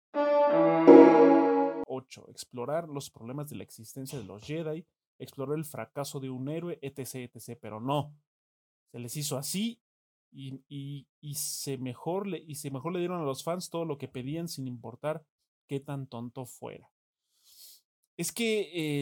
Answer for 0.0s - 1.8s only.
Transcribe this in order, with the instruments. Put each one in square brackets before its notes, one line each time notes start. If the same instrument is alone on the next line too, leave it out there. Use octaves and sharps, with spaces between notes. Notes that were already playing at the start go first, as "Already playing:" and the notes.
[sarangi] D4
E3
[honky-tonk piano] C#4 E4 A#4